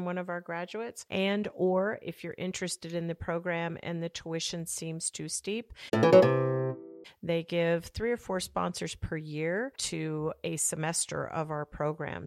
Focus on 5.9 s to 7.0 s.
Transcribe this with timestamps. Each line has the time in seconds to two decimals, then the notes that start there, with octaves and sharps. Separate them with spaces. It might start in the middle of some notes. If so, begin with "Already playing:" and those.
5.93 A2
6.03 E3
6.13 F#3
6.22 C3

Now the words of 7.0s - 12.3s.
they give 3 or 4 sponsors per year to a semester of our program.